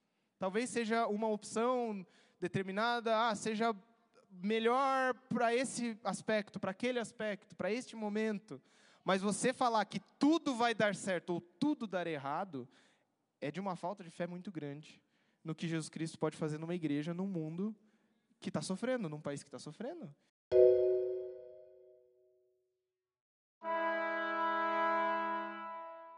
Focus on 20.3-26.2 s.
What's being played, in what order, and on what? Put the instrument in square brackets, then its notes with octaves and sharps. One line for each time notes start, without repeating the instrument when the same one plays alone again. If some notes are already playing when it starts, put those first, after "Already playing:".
[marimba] F#4 B4 C5 D#5
[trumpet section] G#3 E4 E5 B5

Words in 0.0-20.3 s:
Talvez seja uma opção determinada, ah, seja melhor para esse aspecto, para aquele aspecto, para este momento. Mas você falar que tudo vai dar certo ou tudo dar errado, é de uma falta de fé muito grande no que Jesus Cristo pode fazer numa igreja, num mundo que está sofrendo, num país que está sofrendo.